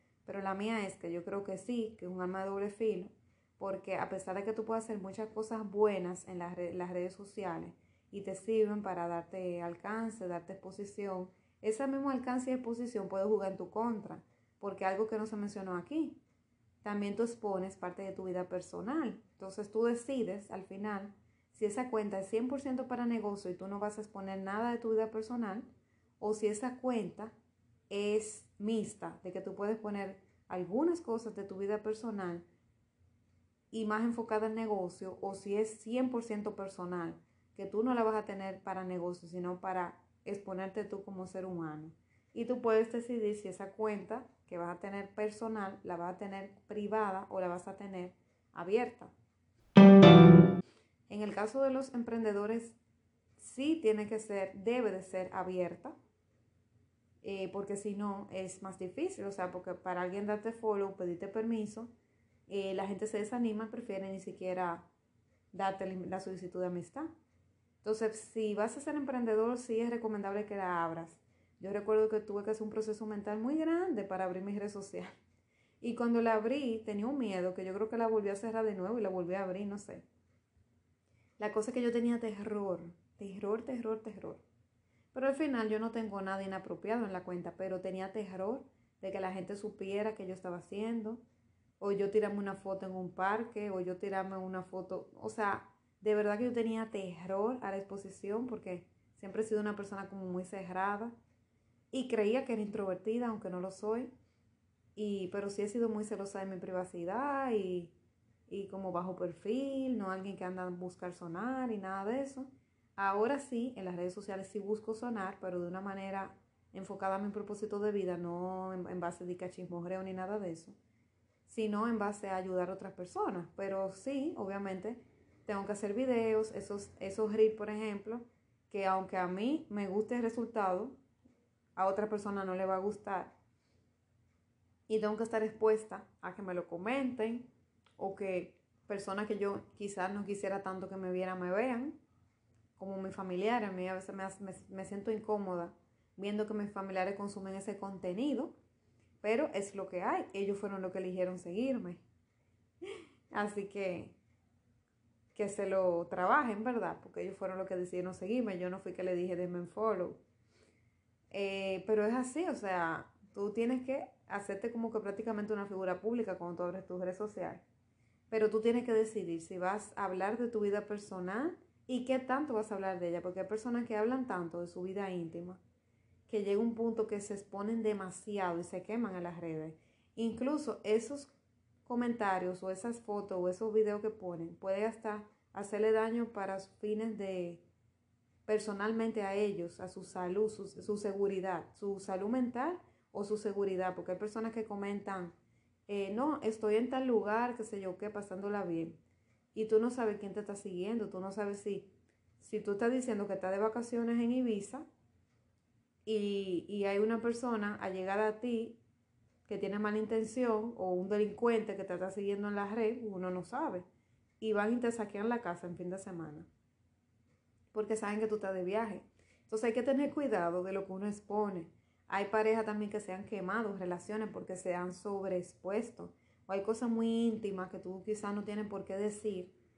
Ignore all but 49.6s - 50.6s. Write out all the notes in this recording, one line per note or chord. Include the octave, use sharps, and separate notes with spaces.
G3
C2 F#2 E3 F3 D5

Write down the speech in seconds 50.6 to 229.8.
En el caso de los emprendedores, sí tiene que ser, debe de ser abierta, eh, porque si no es más difícil, o sea, porque para alguien darte follow, pedirte permiso, eh, la gente se desanima, prefiere ni siquiera darte la solicitud de amistad. Entonces, si vas a ser emprendedor, sí es recomendable que la abras. Yo recuerdo que tuve que hacer un proceso mental muy grande para abrir mi red social. Y cuando la abrí, tenía un miedo que yo creo que la volví a cerrar de nuevo y la volví a abrir, no sé. La cosa es que yo tenía terror, terror, terror, terror. Pero al final yo no tengo nada inapropiado en la cuenta, pero tenía terror de que la gente supiera que yo estaba haciendo, o yo tirarme una foto en un parque, o yo tirarme una foto, o sea, de verdad que yo tenía terror a la exposición porque siempre he sido una persona como muy cerrada y creía que era introvertida, aunque no lo soy. Y, pero sí he sido muy celosa de mi privacidad y, y como bajo perfil, no alguien que anda a buscar sonar y nada de eso. Ahora sí, en las redes sociales sí busco sonar, pero de una manera enfocada a mi propósito de vida, no en, base de cachismogreo ni nada de eso, sino en base a ayudar a otras personas. Pero sí, obviamente, tengo que hacer videos, esos, esos reels, por ejemplo, que aunque a mí me guste el resultado, a otra persona no le va a gustar. Y tengo que estar expuesta a que me lo comenten o que personas que yo quizás no quisiera tanto que me vieran me vean, como mis familiares. A mí a veces me, me siento incómoda viendo que mis familiares consumen ese contenido, pero es lo que hay. Ellos fueron los que eligieron seguirme. Así que que se lo trabajen, ¿verdad? Porque ellos fueron los que decidieron seguirme. Yo no fui que le dije denme en follow. Eh, pero es así, o sea, tú tienes que hacerte como que prácticamente una figura pública cuando tú abres tu red social. Pero tú tienes que decidir si vas a hablar de tu vida personal y qué tanto vas a hablar de ella, porque hay personas que hablan tanto de su vida íntima que llega un punto que se exponen demasiado y se queman en las redes. Incluso esos comentarios o esas fotos o esos videos que ponen puede hasta hacerle daño para fines de personalmente a ellos, a su salud, su, su seguridad, su salud mental o su seguridad, porque hay personas que comentan, eh, no, estoy en tal lugar, qué sé yo, qué, pasándola bien. Y tú no sabes quién te está siguiendo, tú no sabes si, si tú estás diciendo que estás de vacaciones en Ibiza y, y hay una persona allegada a ti que tiene mala intención o un delincuente que te está siguiendo en la red, uno no sabe. Y van y te saquean la casa en fin de semana. Porque saben que tú estás de viaje. Entonces hay que tener cuidado de lo que uno expone. Hay parejas también que se han quemado, relaciones, porque se han sobreexpuesto. O hay cosas muy íntimas que tú quizás no tienes por qué decir